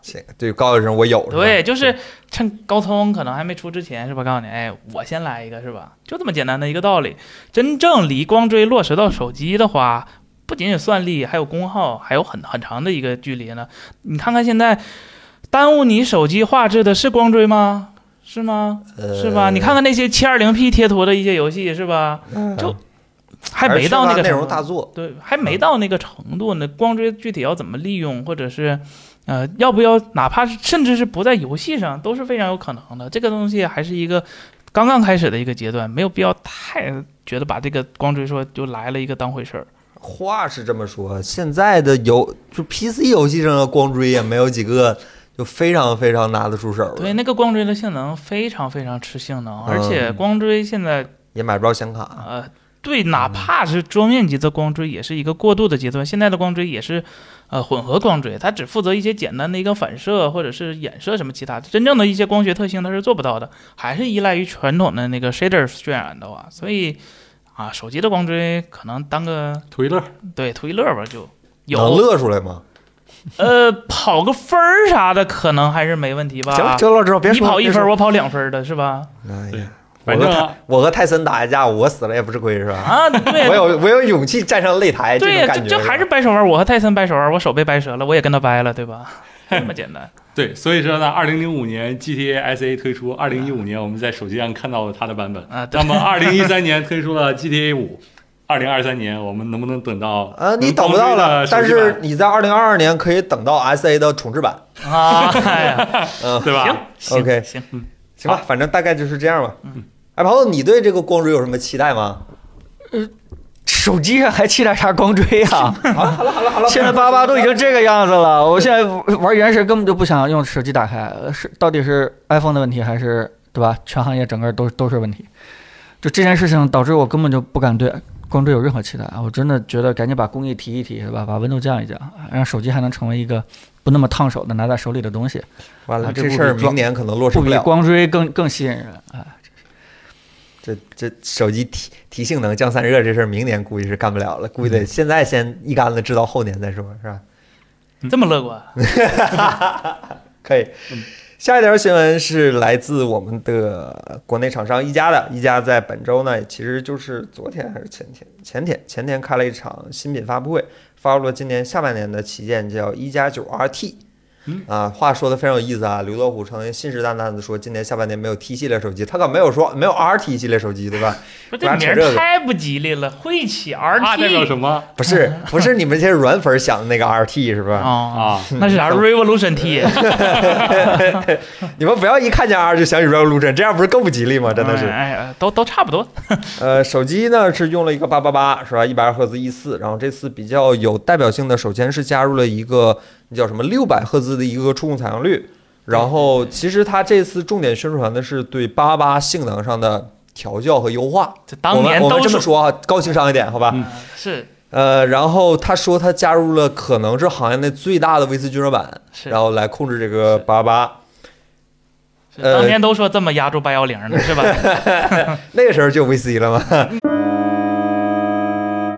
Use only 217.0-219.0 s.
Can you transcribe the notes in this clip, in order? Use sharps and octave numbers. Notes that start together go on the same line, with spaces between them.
G#2 D4 E4 D#5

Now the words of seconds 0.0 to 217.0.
行对，告诉人我有，对，就是趁高通可能还没出之前，是吧？告诉你，哎，我先来一个，是吧？就这么简单的一个道理。真正离光追落实到手机的话，不仅仅算力，还有功耗，还有很很长的一个距离呢。你看看现在，耽误你手机画质的是光追吗？是吗？呃是吧？你看看那些七二零 P 贴图的一些游戏，是吧？就还没到那个程度大作，对，还没到那个程度呢。光追具体要怎么利用，或者是，呃，要不要，哪怕是甚至是不在游戏上，都是非常有可能的。这个东西还是一个刚刚开始的一个阶段，没有必要太觉得把这个光追说就来了一个当回事儿。话是这么说，现在的游就 PC 游戏上的光追也没有几个 就非常非常拿得出手的，对，那个光追的性能非常非常吃性能，而且嗯光追现在也买不着显卡。呃，对，哪怕是桌面级的光追，也是一个过渡的阶段。现在的光追也是，呃，混合光追，它只负责一些简单的一个反射或者是衍射什么其他的，真正的一些光学特性它是做不到的，还是依赖于传统的那个 shader 渲染的话，所以 啊，手机的光追可能当个图一乐，对图一乐吧，就有能有乐出来吗？呃跑个分儿啥的，可能还是没问题吧。行，了你跑一分，我跑两分的是吧？哎呀，我和反正我和泰森打一架，我死了也不是亏是吧？啊，对， 我有我有勇气站上擂台，这对呀，种感觉这这还是掰手腕，我和泰森掰手腕，我手被掰折了，我也跟他掰了，对吧？就这么简单。对，所以说呢，二零零五年 GTA SA 推出，二零一五年我们在手机上看到了它的版本。啊那么二零一三年推出了 GTA 五，二零二三年我们能不能等到？呃，你等不到了，但是是你在二零二二年可以等到 SA 的重置版，啊，哎，嗯，对吧？行 OK 行，行吧，反正大概就是这样吧。嗯，哎，朋友，你对这个光追有什么期待吗？手机上还期待啥光追啊？好了好了好了好了，现在八八都已经这个样子了，我现在 玩原神根本就不想用手机打开，呃是到底是 iPhone 的问题还是对吧？全行业整个都都是问题。就这件事情导致我根本就不敢对光追有任何期待啊！我真的觉得赶紧把工艺提一提，是吧？把温度降一降，让手机还能成为一个不那么烫手的拿在手里的东西，完了，啊这这事儿明年可能落实不了。不比光追更更吸引人啊！这这手机提提性能降散热这事儿，明年估计是干不了了，估计得现在先一竿子治到后年再说，是吧？这么乐观，可以。下一条新闻是来自我们的国内厂商一加的，一加在本周呢，其实就是昨天还是前天，前天前天开了一场新品发布会，发布了今年下半年的旗舰叫一加九 RT。嗯啊，话说的非常有意思啊！刘德虎曾经信誓旦旦的说，今年下半年没有 T 系列手机，他可没有说没有 RT 系列手机，对吧？不这名不然扯这个儿太不吉利了，晦气啊代表什么不是不是你们这些软粉想的那个 RT 是吧？啊，啊？那是啥 Revolution T？你们不要一看见 R 就想起 Revolution，这样不是更不吉利吗？真的是。哎呀，都都差不多。呃，手机呢是用了一个八八八，是吧？一百二赫兹 E 四，然后这次比较有代表性的，首先是加入了一个那叫什么六百赫兹的一个触控采样率，然后其实它这次重点宣传的是对八八性能上的调教和优化。这当年我们我们这么说啊，高情商一点，好吧？嗯 是呃，然后他说他加入了可能是行业内最大的 V 四均热板，是然后来控制这个八八。当年都说这么压住八幺零呢，是吧？那个时候就有 VC 了吗？